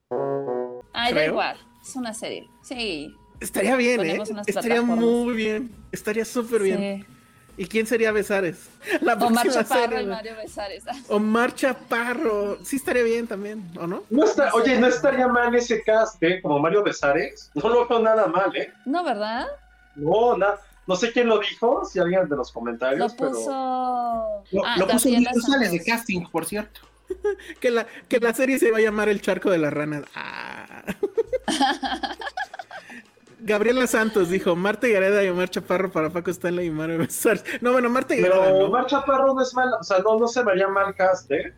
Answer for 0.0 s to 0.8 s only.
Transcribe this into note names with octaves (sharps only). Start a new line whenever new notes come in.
B2
C#3
B2